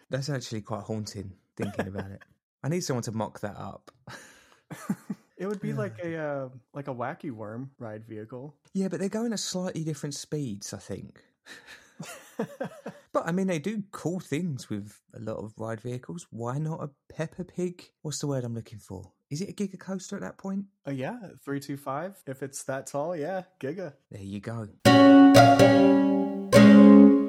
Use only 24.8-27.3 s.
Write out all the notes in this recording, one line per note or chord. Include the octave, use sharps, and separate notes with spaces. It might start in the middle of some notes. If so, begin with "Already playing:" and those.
C#4 F#4
C#4 D#5 F5
G3 C#4
G#3 C#4 C5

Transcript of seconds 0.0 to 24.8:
That's actually quite haunting thinking about it. I need someone to mock that up. It would be like a uh, like a wacky worm ride vehicle. Yeah, but they're going at slightly different speeds, I think. But I mean, they do cool things with a lot of ride vehicles. Why not a Peppa Pig? What's the word I'm looking for? Is it a Giga Coaster at that point? Uh, yeah, 325. If it's that tall, yeah, Giga. There you go.